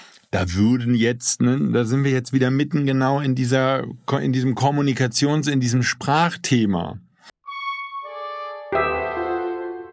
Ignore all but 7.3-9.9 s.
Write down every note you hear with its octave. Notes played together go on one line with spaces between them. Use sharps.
C#6
G#4 A4 D5
D#2 F#4 G4 A4 B4 C5 E5 D#6
F4 F#5